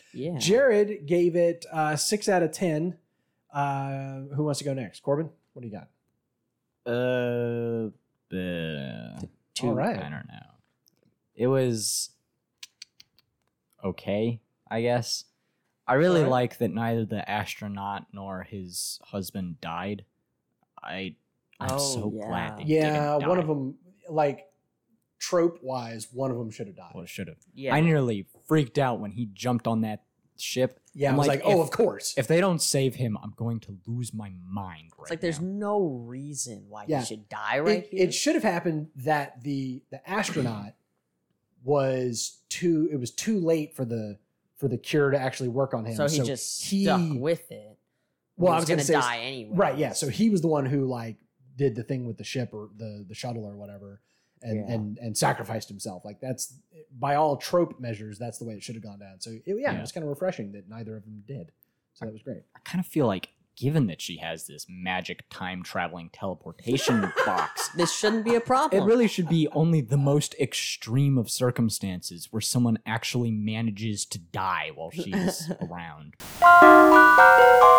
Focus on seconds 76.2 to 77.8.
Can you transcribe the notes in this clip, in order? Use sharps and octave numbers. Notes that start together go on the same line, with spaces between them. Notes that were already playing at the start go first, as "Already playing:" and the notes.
F5 C6 F6
D#4 F#4 D#5 F#5 D6
B5 D6 F#6
C5 F#5 A#5 F6 G6
B4 F#5
E5 G#5 C6 D6